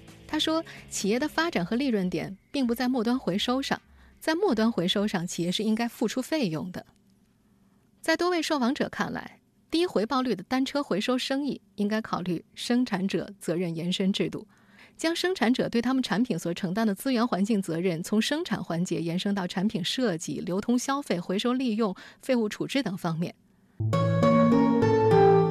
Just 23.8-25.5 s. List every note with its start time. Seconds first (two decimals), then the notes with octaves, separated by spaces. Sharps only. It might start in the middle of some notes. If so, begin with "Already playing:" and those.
Already playing: A2
23.93 E3 C#5
24.22 A#3 C#5
24.52 C#4 A#4
24.82 A2 A4
25.11 E3 G4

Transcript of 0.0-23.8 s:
他说，企业的发展和利润点并不在末端回收上，在末端回收上，企业是应该付出费用的。在多位受访者看来，低回报率的单车回收生意应该考虑生产者责任延伸制度，将生产者对他们产品所承担的资源环境责任从生产环节延伸到产品设计、流通消费、回收利用、废物处置等方面。